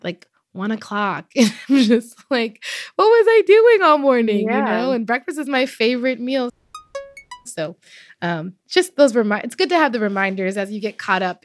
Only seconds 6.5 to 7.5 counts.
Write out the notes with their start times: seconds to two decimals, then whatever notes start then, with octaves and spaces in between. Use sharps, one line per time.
6.75 D#6
6.95 C#5
7.17 C#7
7.31 B5